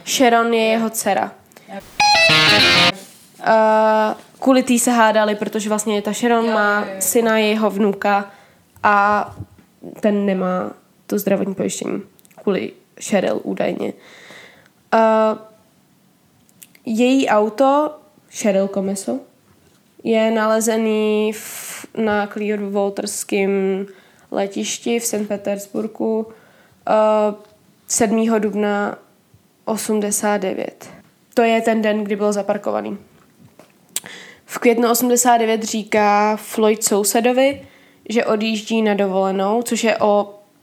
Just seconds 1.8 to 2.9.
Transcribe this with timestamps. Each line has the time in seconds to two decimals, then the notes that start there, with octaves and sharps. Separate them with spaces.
2.00 G#5
2.15 E5
2.30 D#3
2.47 G#2 G#3
2.59 C4 F4
2.76 F3 D#4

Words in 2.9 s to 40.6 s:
Uh, kvůli tý se hádali, protože vlastně ta Sharon Jo, má jo, jo. syna jeho vnuka a ten nemá to zdravotní pojištění. Kvůli Cheryl údajně. Uh, její auto, Cheryl Comeso, je nalezený v, na Clearwaterském letišti v St. Petersburgu uh, 7. dubna 89. To je ten den, kdy byl zaparkovaný. V květnu 89 říká Floyd sousedovi, že odjíždí na dovolenou, což je o